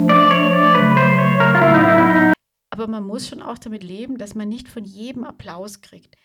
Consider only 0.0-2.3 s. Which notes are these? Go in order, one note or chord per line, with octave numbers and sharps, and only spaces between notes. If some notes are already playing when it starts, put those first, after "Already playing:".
Already playing: F3 A3 D4
D5
C#5
D5
C#3 F#3 A3 B4
C5
C#5
A#4
F4
A2 F#3 B3 E4
D#4
E4
E4
D#4